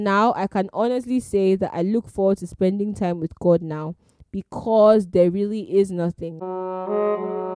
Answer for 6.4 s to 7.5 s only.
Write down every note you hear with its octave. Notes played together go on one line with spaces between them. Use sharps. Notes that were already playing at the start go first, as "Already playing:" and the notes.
Already playing: F#3
G#3
F#3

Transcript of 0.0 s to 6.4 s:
now I can honestly say that I look forward to spending time with God now because there really is nothing